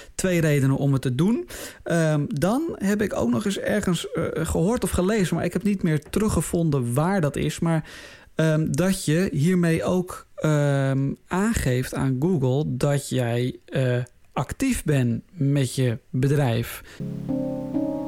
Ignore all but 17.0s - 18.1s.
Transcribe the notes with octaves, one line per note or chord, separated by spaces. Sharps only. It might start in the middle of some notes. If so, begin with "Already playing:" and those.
Already playing: C#3 F3 G#3
C4 D4
C#4 D#4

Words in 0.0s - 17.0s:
twee redenen om het te doen. Um, dan heb ik ook nog eens ergens uh, gehoord of gelezen, maar ik heb niet meer teruggevonden waar dat is. Maar um, dat je hiermee ook um, aangeeft aan Google dat jij uh, actief bent met je bedrijf,